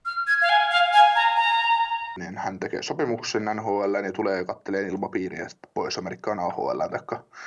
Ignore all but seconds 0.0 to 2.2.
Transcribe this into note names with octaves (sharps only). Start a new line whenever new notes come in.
F6
G#6
F5
G#5
F5
G#5
A#5
A#5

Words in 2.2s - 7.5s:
niin hän tekee sopimuksen NHL ja tulee kattelee ilmapiiriä ja sitten pois Amerikkaan AHL, taikka